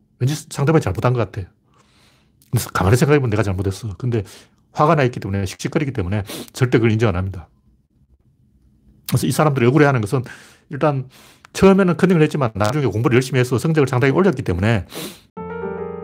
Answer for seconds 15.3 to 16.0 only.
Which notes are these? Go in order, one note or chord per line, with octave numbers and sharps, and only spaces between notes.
F2 A4
A#4
G3 G4 A4
G#4 A#4